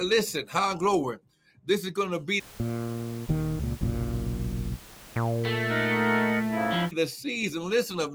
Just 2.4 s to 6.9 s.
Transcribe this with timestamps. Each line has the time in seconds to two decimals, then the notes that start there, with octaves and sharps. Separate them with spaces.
2.60 A#2
3.29 D#1 D#2 D#3
3.59 C#2 A#2
3.81 F#1 B1 F#2 A#2
5.16 A#2
5.45 A3
5.70 D#4 A#4 F#5
6.51 G#2 C#3 E4
6.72 F3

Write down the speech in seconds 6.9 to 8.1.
the season, listen, of